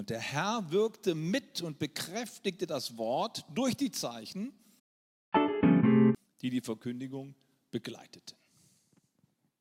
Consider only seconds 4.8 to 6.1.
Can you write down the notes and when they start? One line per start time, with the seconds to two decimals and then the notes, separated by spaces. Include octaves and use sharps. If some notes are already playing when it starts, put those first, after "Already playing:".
5.34 D4 F#4 A4 E5 A5
5.48 G#4
5.63 D3 F3 G3 A3 B3 C#4
5.82 C3 A3 C4 E4 G4 G#4